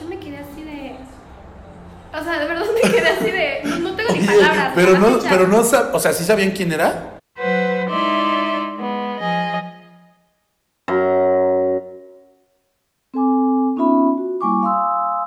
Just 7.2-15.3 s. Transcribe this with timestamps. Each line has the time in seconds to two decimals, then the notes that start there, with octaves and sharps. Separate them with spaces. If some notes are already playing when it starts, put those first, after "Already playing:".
7.38 F#3 B4 C5 F#5
7.89 G#3 D#4 E4 D5 E5 C6
8.77 G#3 B3
9.20 F3 G#4 D#5
10.88 F#2 A#5
13.14 C4 A4 G#5 D6
13.76 B3 C#4 D#4 F4 E5 B5
14.18 F#4
14.41 G3 A#3 E4 G#5 C#6 D6
14.63 F5 G#5 C6 D#6 E6